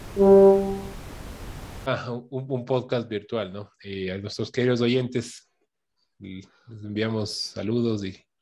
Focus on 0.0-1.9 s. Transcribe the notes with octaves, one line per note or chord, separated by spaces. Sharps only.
G3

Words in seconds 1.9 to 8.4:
Una, un, un podcast virtual, ¿no? Eh, a nuestros queridos oyentes les enviamos saludos y,